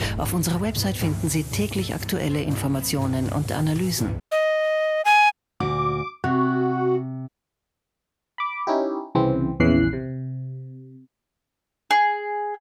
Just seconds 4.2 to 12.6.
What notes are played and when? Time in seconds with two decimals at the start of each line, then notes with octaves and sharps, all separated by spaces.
4.32 D#5
5.05 G#5
5.60 D2 A#2 F#4 D6
6.24 C3 F#4
8.38 B5 D6
8.67 C#4 D#4 E4 G4
9.15 C2 C#3 E3 C4
9.60 A#1 E2 C#3 E3 F#6 C7
9.93 C3
11.91 G#4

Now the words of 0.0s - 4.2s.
Auf unserer Website finden Sie täglich aktuelle Informationen und Analysen.